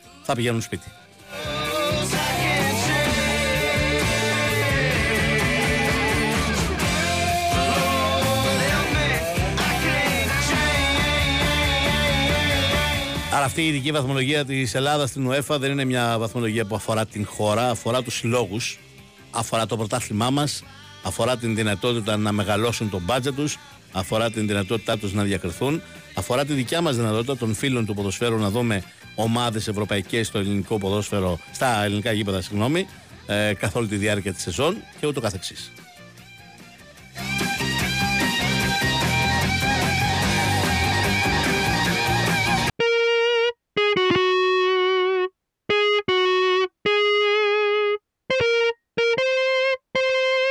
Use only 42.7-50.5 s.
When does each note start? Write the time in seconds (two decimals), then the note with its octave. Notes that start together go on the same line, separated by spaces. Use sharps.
42.80 A#4
43.77 G#4
43.97 F#4
44.11 F4
44.16 F#4
45.70 G#4
46.09 F#4
46.86 G#4
48.30 C5
48.41 A#4
48.98 A#4
49.18 C5
49.95 C5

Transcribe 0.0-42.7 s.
θα πηγαίνουν σπίτι. Άρα αυτή η ειδική βαθμολογία της Ελλάδας στην UEFA δεν είναι μια βαθμολογία που αφορά την χώρα, αφορά τους συλλόγους, αφορά το πρωτάθλημά μας, αφορά την δυνατότητα να μεγαλώσουν τον μπάτζετ τους, αφορά την δυνατότητά τους να διακριθούν, αφορά τη δικιά μας δυνατότητα των φίλων του ποδοσφαίρου να δούμε ομάδες ευρωπαϊκές στο ελληνικό ποδόσφαιρο, στα ελληνικά γήπεδα, συγγνώμη, ε, καθ' όλη τη διάρκεια της σεζόν και ούτω καθεξής.